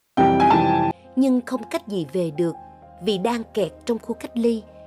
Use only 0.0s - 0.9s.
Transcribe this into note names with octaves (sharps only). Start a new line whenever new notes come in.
F2 C3 E3 G3 G5
G#5
F2 C3 E3 G3 A5